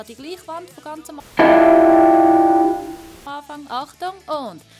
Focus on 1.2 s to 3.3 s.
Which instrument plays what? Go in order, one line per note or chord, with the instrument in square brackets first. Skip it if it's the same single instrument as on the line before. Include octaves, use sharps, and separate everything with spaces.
[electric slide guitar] D4 E4 F4 G4 D#5 E5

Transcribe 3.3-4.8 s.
Anfang. Achtung und